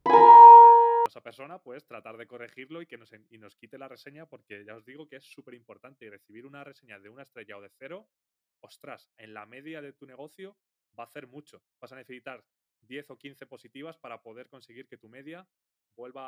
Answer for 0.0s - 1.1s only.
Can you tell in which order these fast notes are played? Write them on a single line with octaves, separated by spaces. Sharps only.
B5 G#5 A#4